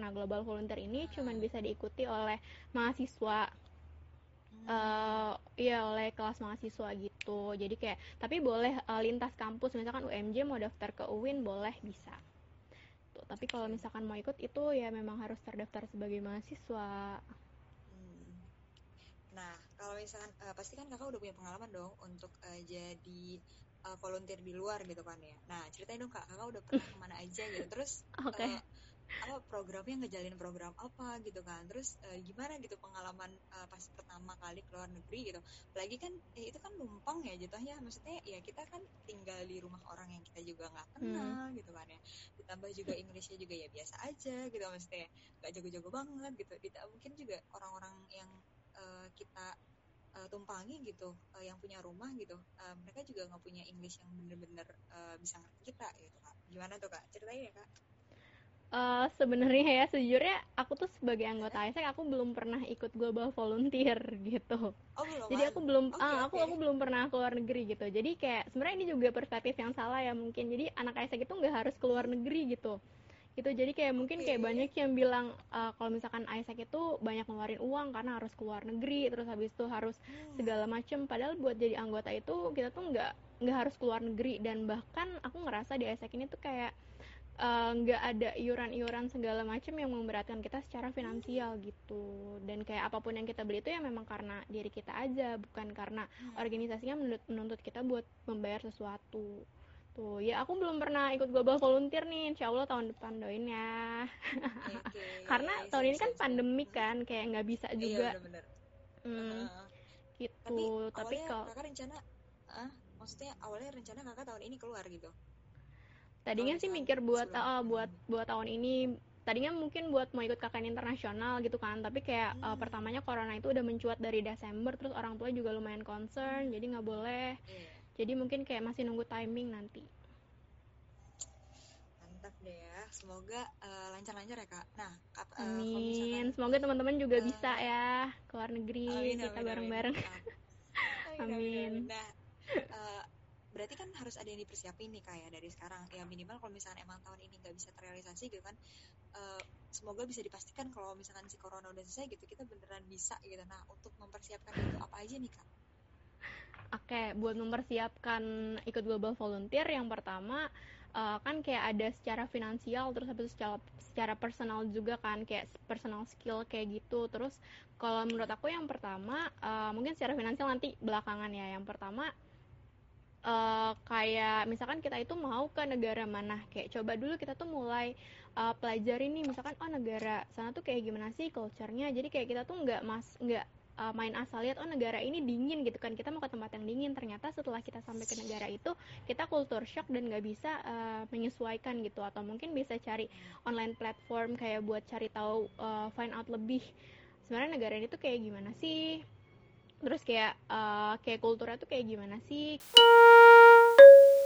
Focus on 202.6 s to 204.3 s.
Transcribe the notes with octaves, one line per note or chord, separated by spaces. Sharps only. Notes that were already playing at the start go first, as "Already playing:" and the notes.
A#4 F#7
C#5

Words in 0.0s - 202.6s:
Nah global volunteer ini cuma bisa diikuti oleh mahasiswa uh, ya oleh kelas mahasiswa gitu jadi kayak tapi boleh uh, lintas kampus misalkan UMJ mau daftar ke UIN boleh bisa gitu tapi kalau misalkan mau ikut itu ya memang harus terdaftar sebagai mahasiswa hmm. nah kalau misalkan uh, pasti kan kakak udah punya pengalaman dong untuk uh, jadi uh, volunteer di luar gitu kan ya nah ceritain dong kak kakak udah pernah ke mana aja gitu terus okay. uh, apa programnya ngejalin program apa gitu kan? Terus uh, gimana gitu pengalaman uh, pas pertama kali keluar negeri gitu? Apalagi kan eh, itu kan numpang ya jatuhnya. Maksudnya ya kita kan tinggal di rumah orang yang kita juga nggak kenal hmm. gitu kan ya. Ditambah juga Inggrisnya juga ya biasa aja gitu. Maksudnya nggak jago-jago banget gitu. Tidak mungkin juga orang-orang yang uh, kita uh, tumpangi gitu uh, yang punya rumah gitu uh, mereka juga nggak punya Inggris yang bener-bener uh, bisa ngerti kita gitu kak. Gimana tuh kak? Ceritain ya kak Uh, sebenarnya ya sejujurnya aku tuh sebagai anggota ISEC aku belum pernah ikut global volunteer gitu. Oh, belum jadi aku belum okay, ah, aku okay. aku belum pernah keluar negeri gitu. Jadi kayak sebenarnya ini juga perspektif yang salah ya mungkin. Jadi anak ISEC itu nggak harus keluar negeri gitu. Gitu. Jadi kayak mungkin kayak banyak yang bilang uh, kalau misalkan ISEC itu banyak ngeluarin uang karena harus keluar negeri terus habis itu harus hmm. segala macem padahal buat jadi anggota itu kita tuh nggak nggak harus keluar negeri dan bahkan aku ngerasa di ISEC ini tuh kayak nggak uh, ada iuran-iuran segala macam yang memberatkan kita secara finansial gitu. Dan kayak apa pun yang kita beli itu ya memang karena diri kita aja bukan karena hmm. organisasinya menuntut, menuntut kita buat membayar sesuatu. Tuh ya aku belum pernah ikut global volunteer nih. Insya Allah tahun depan doain ya. Okay, karena yeah, tahun ini kan pandemik kan kayak nggak bisa iya, juga. iya, bener -bener. Hmm, uh, gitu tapi, tapi kalau kakak rencana uh, maksudnya awalnya rencana kakak tahun ini keluar gitu tadinya sih mikir buat uh, buat buat tahun ini tadinya mungkin buat mau ikut KKN internasional gitu kan tapi kayak hmm. uh, pertamanya corona itu udah mencuat dari Desember terus orang tua juga lumayan concern jadi nggak boleh. Yeah. jadi mungkin kayak masih nunggu timing nanti. Mantap deh ya semoga uh, lancar-lancar ya kak. Nah kak, uh, amin. misalkan, semoga teman-teman juga uh, bisa ya ke luar negeri amin, kita bareng-bareng. Amin, amin. amin. nah uh, berarti kan harus ada yang dipersiapin nih kayak dari sekarang ya minimal kalau misalkan emang tahun ini nggak bisa terrealisasi gitu kan uh, semoga bisa dipastikan kalau misalkan si corona udah selesai gitu kita beneran bisa gitu nah untuk mempersiapkan itu apa aja nih kak Oke, buat mempersiapkan ikut global volunteer yang pertama uh, kan kayak ada secara finansial terus habis secara secara personal juga kan kayak personal skill kayak gitu. Terus kalau menurut aku yang pertama uh, mungkin secara finansial nanti belakangan ya. Yang pertama uh, kayak misalkan kita itu mau ke negara mana kayak coba dulu kita tuh mulai uh, pelajari nih misalkan oh negara sana tuh kayak gimana sih culture-nya? Jadi kayak kita tuh nggak mas nggak uh, main asal lihat oh negara ini dingin gitu kan. Kita mau ke tempat yang dingin. Ternyata setelah kita sampai ke negara itu kita kultur shock dan nggak bisa uh, menyesuaikan gitu. Atau mungkin bisa cari online platform kayak buat cari tahu uh, find out lebih sebenarnya negara ini tuh kayak gimana sih terus kayak uh, kayak kulturnya tuh kayak gimana sih?